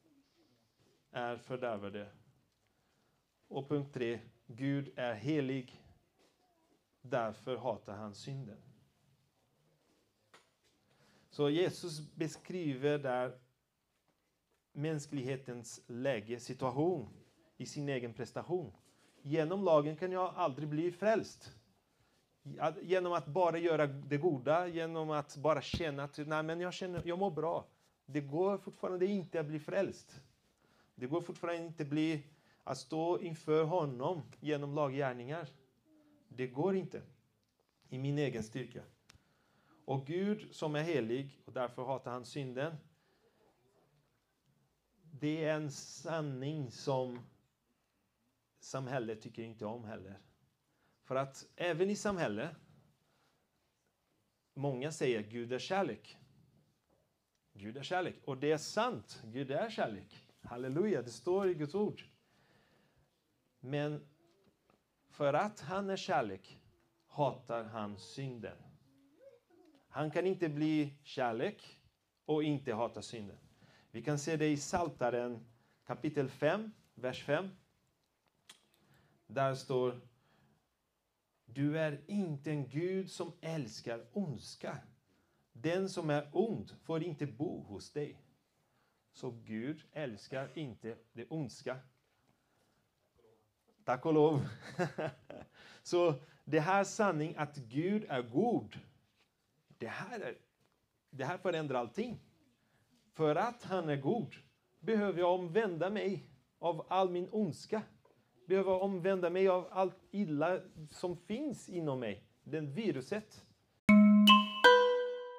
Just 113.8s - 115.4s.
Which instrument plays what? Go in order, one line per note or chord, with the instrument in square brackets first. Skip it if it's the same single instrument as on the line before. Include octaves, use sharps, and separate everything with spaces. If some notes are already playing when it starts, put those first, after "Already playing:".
[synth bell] G#3 [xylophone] C#7
[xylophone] C6 E7 F#7
[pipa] B4 [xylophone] G6 [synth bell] G7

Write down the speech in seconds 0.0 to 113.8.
är fördärvade. Och punkt tre, Gud är helig. Därför hatar han synden. Så Jesus beskriver där mänsklighetens läge, situation, i sin egen prestation. Genom lagen kan jag aldrig bli frälst. Genom att bara göra det goda, genom att bara känna att Nej, men jag, känner, jag mår bra. Det går fortfarande inte att bli frälst. Det går fortfarande inte bli, att stå inför honom genom laggärningar. Det går inte i min egen styrka. Och Gud som är helig, och därför hatar han synden, det är en sanning som samhället tycker inte om heller. För att även i samhället, många säger Gud är kärlek. Gud är kärlek. Och det är sant, Gud är kärlek. Halleluja, det står i Guds ord. Men för att han är kärlek hatar han synden. Han kan inte bli kärlek och inte hata synden. Vi kan se det i Saltaren kapitel 5, vers 5. Där står Du är inte en Gud som älskar ondska. Den som är ond får inte bo hos dig. Så Gud älskar inte det ondska. Tack och lov. Så det här sanning att Gud är god, det här, är, det här förändrar allting. För att han är god behöver jag omvända mig av all min ondska. Behöver omvända mig av allt illa som finns inom mig, den viruset.